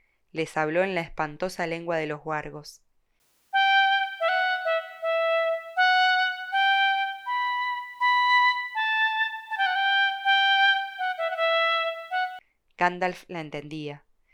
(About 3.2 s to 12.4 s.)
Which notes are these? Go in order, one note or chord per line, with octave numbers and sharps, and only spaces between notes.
G5
E5
F#5
E5
E5
F#5
G5
B5
B5
A5
A5
G5
F#5
G5
G5
F#5
E5
F#5
E5
F#5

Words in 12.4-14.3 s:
Gandalf la entendía.